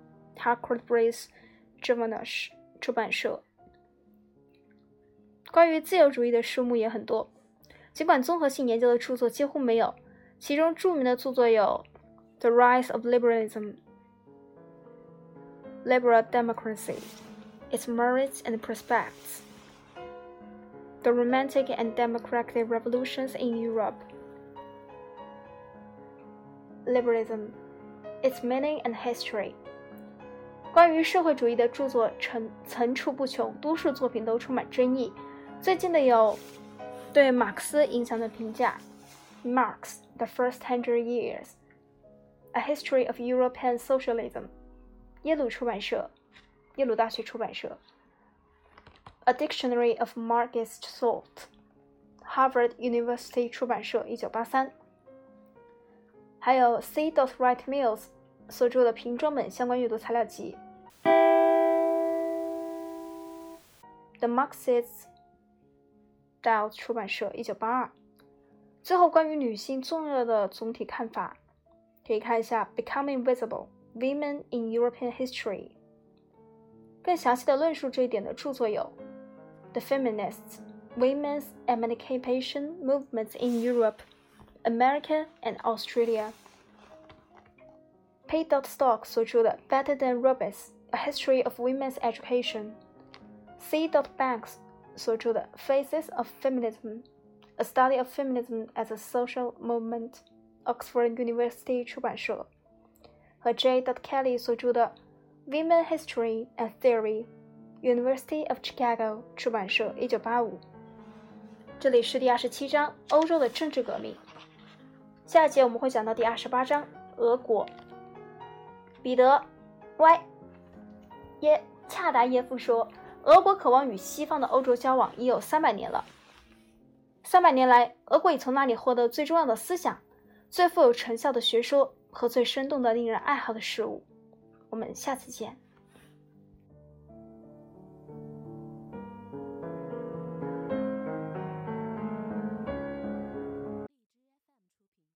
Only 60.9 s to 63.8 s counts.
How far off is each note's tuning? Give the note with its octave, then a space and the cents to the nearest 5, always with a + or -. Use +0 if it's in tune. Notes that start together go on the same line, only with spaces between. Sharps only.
E4 +0 G4 +0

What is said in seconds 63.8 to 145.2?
《The Marxist Style》出版社，一九八二。最后，关于女性重要的总体看法，可以看一下《Becoming Visible: Women in European History》。更详细的论述这一点的著作有《The Feminists: Women's Emancipation Movements in Europe, America and Australia》。P. Stock 所着的《Better Than Robots: A History of Women's Education》。C. Banks 所着的《Faces of Feminism》。A Study of Feminism as a Social Movement，Oxford University 出版社，和 J. Kelly 所着的《Women History and Theory》，University of Chicago 出版社，一九八五。这里是第二十七章欧洲的政治革命。下一节我们会讲到第二十八章俄国。彼得 ·Y· 耶恰达耶夫说，俄国渴望与西方的欧洲交往已有三百年了。三百年来，俄国已从那里获得最重要的思想、最富有成效的学说和最生动的、令人爱好的事物。我们下次见。